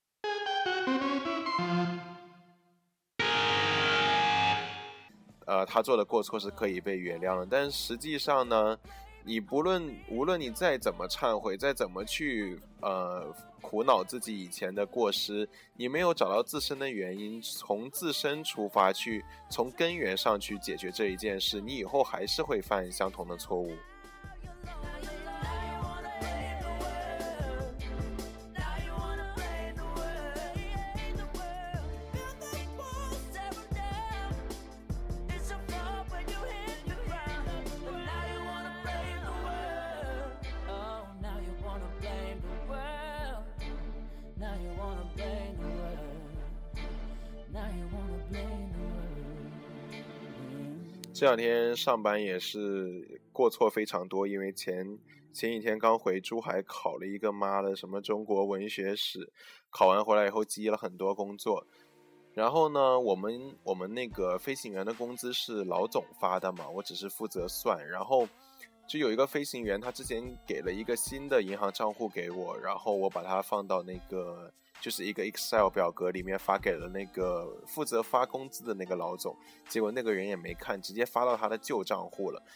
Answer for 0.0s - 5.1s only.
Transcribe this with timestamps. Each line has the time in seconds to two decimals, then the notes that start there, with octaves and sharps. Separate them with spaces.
0.24 G#4
0.46 G5
0.66 F#4
0.87 C4
1.01 C#4
1.25 E4
1.46 C6
1.59 F3
3.20 G#4 A#4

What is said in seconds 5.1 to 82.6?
呃，他做的过错是可以被原谅的。但实际上呢？你不论无论你再怎么忏悔，再怎么去呃苦恼自己以前的过失，你没有找到自身的原因，从自身出发去从根源上去解决这一件事，你以后还是会犯相同的错误。这两天上班也是过错非常多，因为前前几天刚回珠海考了一个妈的什么中国文学史，考完回来以后积了很多工作。然后呢，我们我们那个飞行员的工资是老总发的嘛，我只是负责算。然后就有一个飞行员，他之前给了一个新的银行账户给我，然后我把它放到那个。就是一个 Excel 表格里面发给了那个负责发工资的那个老总，结果那个人也没看，直接发到他的旧账户了。